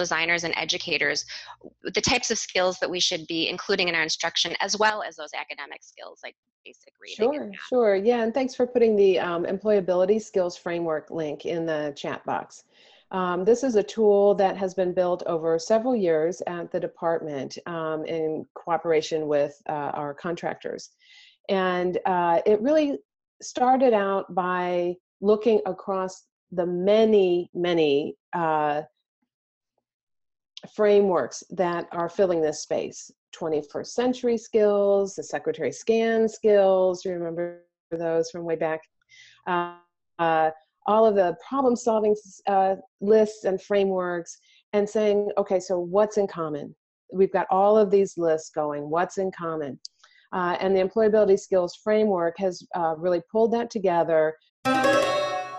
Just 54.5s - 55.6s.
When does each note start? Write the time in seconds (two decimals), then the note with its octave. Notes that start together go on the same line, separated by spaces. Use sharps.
54.65 C4
54.75 D#4
54.84 C#5
54.93 E5
55.02 F#4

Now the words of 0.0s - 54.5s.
designers and educators, the types of skills that we should be including in our instruction, as well as those academic skills like basic reading. Sure, sure. Yeah, and thanks for putting the um, employability skills framework link in the chat box. Um, this is a tool that has been built over several years at the department um, in cooperation with uh, our contractors. And uh, it really started out by looking across the many, many uh, frameworks that are filling this space 21st century skills, the Secretary Scan skills, you remember those from way back. Uh, uh, all of the problem solving uh, lists and frameworks and saying, okay, so what's in common? We've got all of these lists going. What's in common? Uh, and the employability skills framework has uh, really pulled that together,